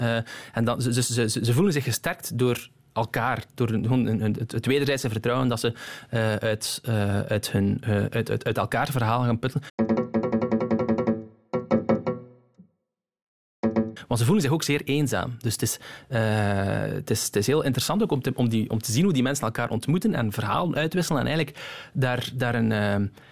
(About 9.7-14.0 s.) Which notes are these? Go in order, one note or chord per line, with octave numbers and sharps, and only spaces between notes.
A2
A2
B2
A2
B2
A2
B2
A2
B2
A2
B2
A2
B2
A2
B2
A2 C3
A2 C3
B2
A2
A2